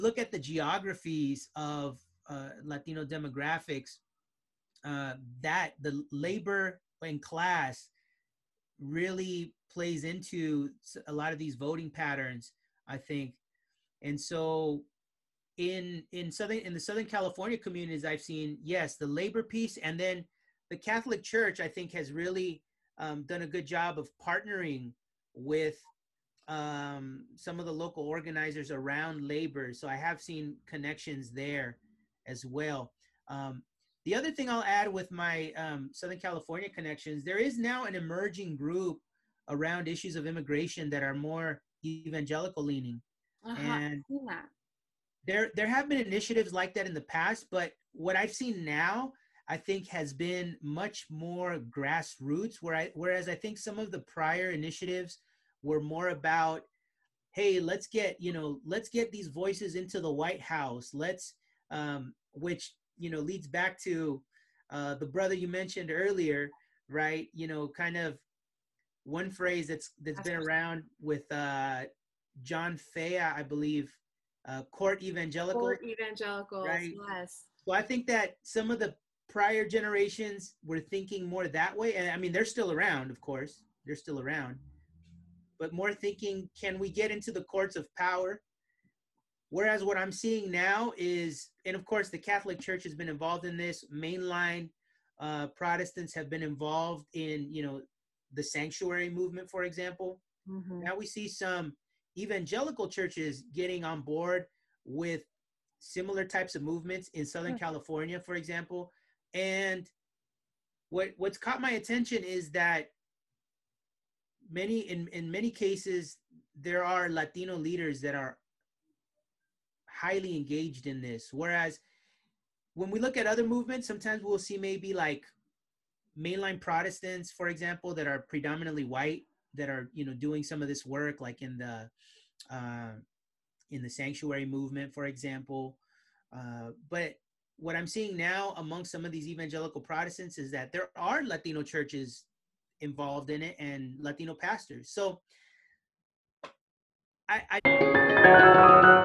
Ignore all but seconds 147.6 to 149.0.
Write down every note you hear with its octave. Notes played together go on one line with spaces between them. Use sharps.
C#4 C7
G#4
G#4 A6
D#5
A6
F#3 G#6
F#6
F#3 E6
F#3 E6
D#6
F#3
E6
F#3 F#6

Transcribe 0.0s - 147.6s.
look at the geographies of uh, Latino demographics, uh, that the labor and class really plays into a lot of these voting patterns, I think. And so in in southern in the southern california communities i've seen yes the labor piece and then the catholic church i think has really um, done a good job of partnering with um, some of the local organizers around labor. So I have seen connections there as well. Um, the other thing I'll add with my um, Southern California connections, there is now an emerging group around issues of immigration that are more evangelical leaning. Uh-huh. And there, there have been initiatives like that in the past, but what I've seen now, I think has been much more grassroots. Where I, whereas I think some of the prior initiatives were more about hey let's get you know let's get these voices into the white house let's um, which you know leads back to uh, the brother you mentioned earlier right you know kind of one phrase that's that's been around with uh, john fea i believe uh, court evangelical court evangelical right? yes so i think that some of the prior generations were thinking more that way and i mean they're still around of course they're still around but more thinking, can we get into the courts of power? Whereas what I'm seeing now is, and of course, the Catholic Church has been involved in this. Mainline uh, Protestants have been involved in, you know, the sanctuary movement, for example. Mm-hmm. Now we see some evangelical churches getting on board with similar types of movements in Southern mm-hmm. California, for example. And what what's caught my attention is that many in in many cases there are latino leaders that are highly engaged in this whereas when we look at other movements sometimes we'll see maybe like mainline protestants for example that are predominantly white that are you know doing some of this work like in the uh, in the sanctuary movement for example uh, but what i'm seeing now among some of these evangelical protestants is that there are latino churches involved in it and Latino pastors. So I, I